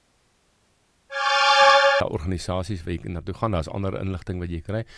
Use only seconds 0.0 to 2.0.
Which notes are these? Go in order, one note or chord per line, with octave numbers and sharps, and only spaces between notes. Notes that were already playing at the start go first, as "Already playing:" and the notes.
C#5 G#5 D6 F6 G6 A6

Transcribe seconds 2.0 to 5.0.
daar organisasies waar jy na toe gaan, daar's ander inligting wat jy kry.